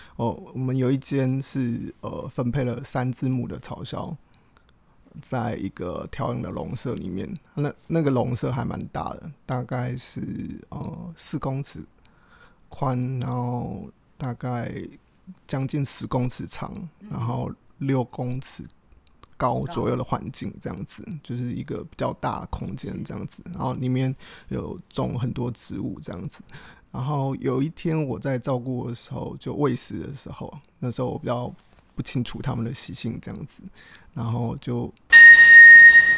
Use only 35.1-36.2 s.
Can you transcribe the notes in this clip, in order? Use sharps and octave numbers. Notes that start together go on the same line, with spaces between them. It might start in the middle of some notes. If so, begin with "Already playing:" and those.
A#6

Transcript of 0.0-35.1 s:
哦，我们有一间是呃分配了三只母的草鸮，在一个调养的笼舍里面，那那个笼舍还蛮大的，大概是呃四公尺宽，然后大概将近十公尺长，然后六公尺高左右的环境，这样子就是一个比较大的空间这样子，然后里面有种很多植物这样子。然后有一天我在照顾的时候，就喂食的时候，那时候我比较不清楚它们的习性这样子，然后就